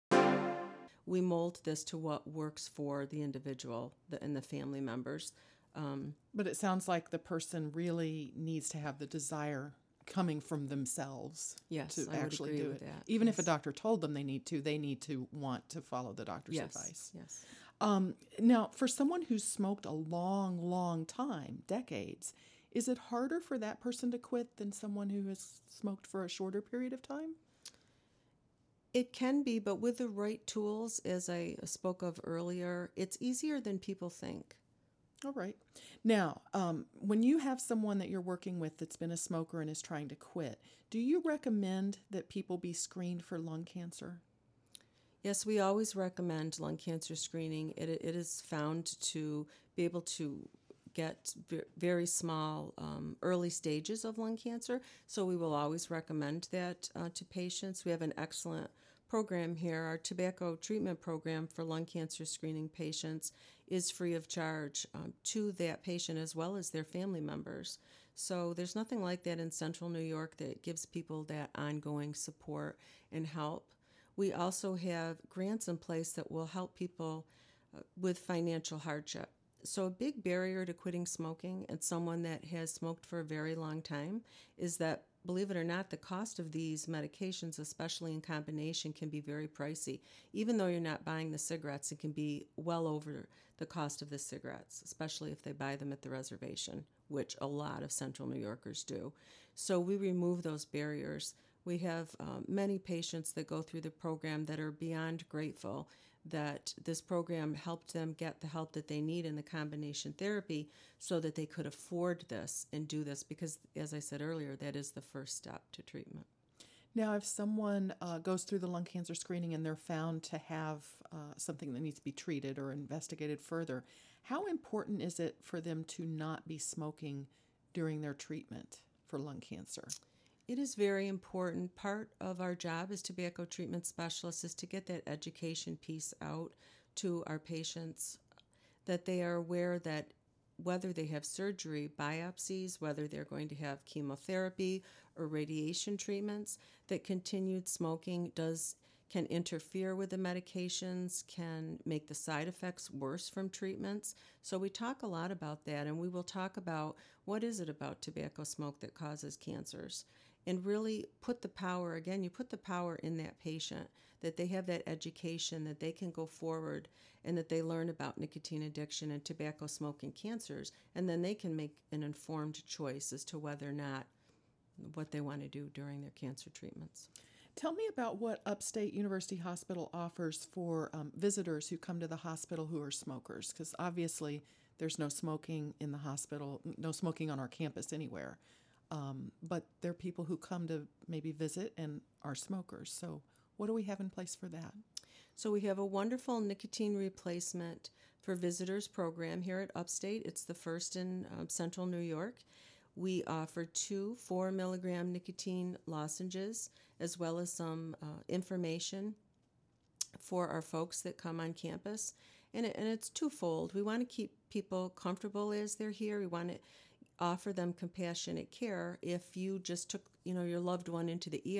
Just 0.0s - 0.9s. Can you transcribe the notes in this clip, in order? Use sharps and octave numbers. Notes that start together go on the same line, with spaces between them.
D3 G3 C4 F4